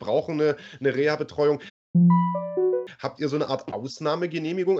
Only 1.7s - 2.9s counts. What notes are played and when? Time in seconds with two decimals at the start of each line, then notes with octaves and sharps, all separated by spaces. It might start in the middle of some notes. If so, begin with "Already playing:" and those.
1.95 F3
2.10 B5
2.35 D5
2.57 F#4
2.73 B4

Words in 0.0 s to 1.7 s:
brauchen eine, eine Reha-Betreuung.